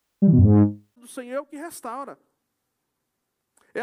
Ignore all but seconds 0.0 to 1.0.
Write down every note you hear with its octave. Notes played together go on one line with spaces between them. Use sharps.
G3
E3
B2
F#2
G#2